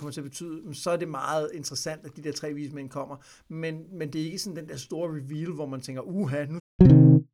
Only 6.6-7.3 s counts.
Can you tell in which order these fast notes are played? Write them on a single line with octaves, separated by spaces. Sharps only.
F#3 C3 D#3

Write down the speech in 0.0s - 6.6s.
kommer til at betyde, så er det meget interessant, at de der tre vismænd kommer. Men, men det er ikke sådan den der store reveal, hvor man tænker, uha, nu